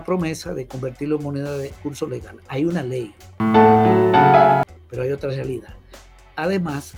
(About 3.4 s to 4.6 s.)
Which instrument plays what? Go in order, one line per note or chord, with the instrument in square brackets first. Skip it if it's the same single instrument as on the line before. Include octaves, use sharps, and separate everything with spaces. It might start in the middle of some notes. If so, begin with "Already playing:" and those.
Already playing: [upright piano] A2
A3 F#5 A5
F#3
C#3 F#5 A5
E5 G#5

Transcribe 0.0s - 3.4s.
promesa de convertirlo en moneda de curso legal. Hay una ley,